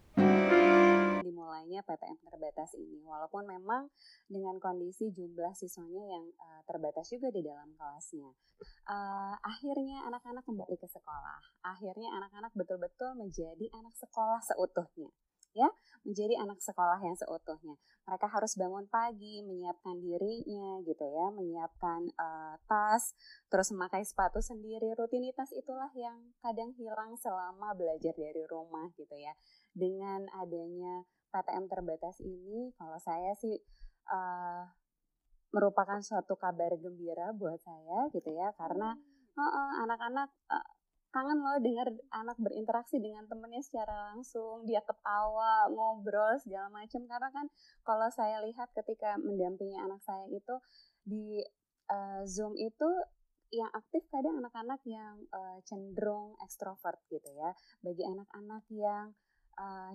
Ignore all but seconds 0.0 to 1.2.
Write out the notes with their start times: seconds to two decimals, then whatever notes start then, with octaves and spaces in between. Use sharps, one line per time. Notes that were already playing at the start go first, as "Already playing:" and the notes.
0.17 G2 C4 D#4 E4 F#4 D5
0.50 F4